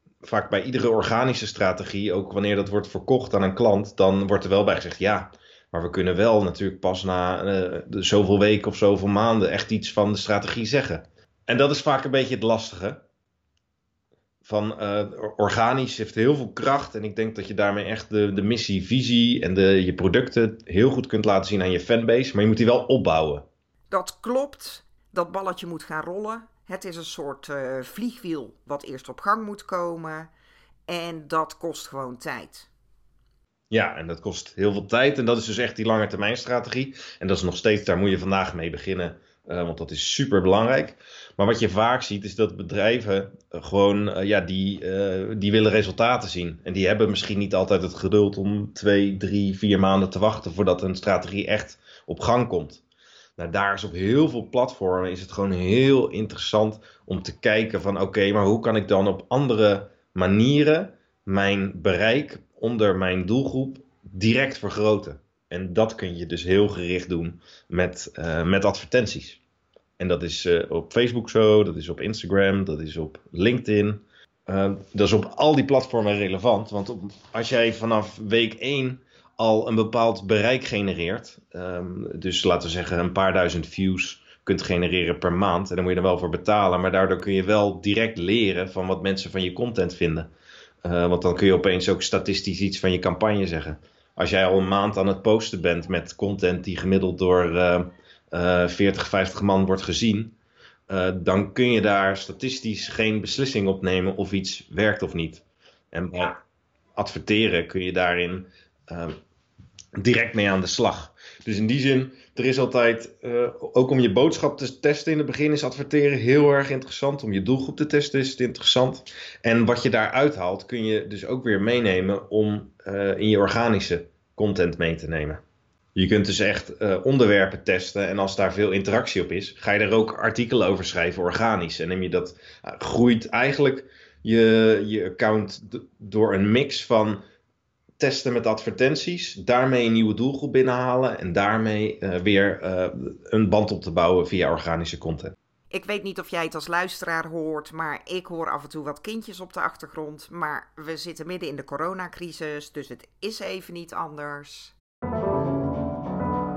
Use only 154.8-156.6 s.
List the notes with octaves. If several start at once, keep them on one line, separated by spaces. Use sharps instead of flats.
G1 B3 B4
A3 A4
G1
G3 G4
C#3 E3 E4
E3 C#4
D3 D4
D3
B2
B1
D3 B3 B4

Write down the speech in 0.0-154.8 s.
vaak bij iedere organische strategie, ook wanneer dat wordt verkocht aan een klant, dan wordt er wel bij gezegd, ja, maar we kunnen wel natuurlijk pas na zoveel weken of zoveel maanden echt iets van de strategie zeggen. En dat is vaak een beetje het lastige van uh, organisch heeft heel veel kracht. En ik denk dat je daarmee echt de, de missie, visie en de, je producten heel goed kunt laten zien aan je fanbase. Maar je moet die wel opbouwen. Dat klopt. Dat balletje moet gaan rollen. Het is een soort uh, vliegwiel wat eerst op gang moet komen. En dat kost gewoon tijd. Ja, en dat kost heel veel tijd. En dat is dus echt die lange termijn strategie. En dat is nog steeds, daar moet je vandaag mee beginnen. Uh, want dat is super belangrijk. Maar wat je vaak ziet is dat bedrijven gewoon, uh, ja, die, die willen resultaten zien. En die hebben misschien niet altijd het geduld om twee, drie, vier maanden te wachten voordat een strategie echt op gang komt. Nou, daar is op heel veel platformen is het gewoon heel interessant om te kijken van oké, maar hoe kan ik dan op andere manieren mijn bereik onder mijn doelgroep direct vergroten. En dat kun je dus heel gericht doen met, uh, met advertenties. En dat is uh, op Facebook zo, dat is op Instagram, dat is op LinkedIn. Uh, dat is op al die platformen relevant. Want als jij vanaf week 1 al een bepaald bereik genereert, um, dus laten we zeggen een paar duizend views kunt genereren per maand, en dan moet je er wel voor betalen, maar daardoor kun je wel direct leren van wat mensen van je content vinden. Want dan kun je opeens ook statistisch iets van je campagne zeggen. Als jij al een maand aan het posten bent met content die gemiddeld door uh, uh, 40, 50 man wordt gezien, uh, dan kun je daar statistisch geen beslissing op nemen of iets werkt of niet. En bij adverteren kun je daarin direct mee aan de slag. Dus in die zin, er is altijd, uh, ook om je boodschap te testen in het begin is adverteren heel erg interessant. Om je doelgroep te testen is het interessant. En wat je daaruit haalt kun je dus ook weer meenemen om uh, in je organische content mee te nemen. Je kunt dus echt uh, onderwerpen testen en als daar veel interactie op is, ga je er ook artikelen over schrijven organisch. En neem je dat, groeit eigenlijk je, je account door een mix van testen met advertenties, daarmee een nieuwe doelgroep binnenhalen en daarmee uh, weer uh, een band op te bouwen via organische content. Ik weet niet of jij het als luisteraar hoort, maar ik hoor af en toe wat kindjes op de achtergrond. Maar we zitten midden in de coronacrisis, dus het is even niet anders.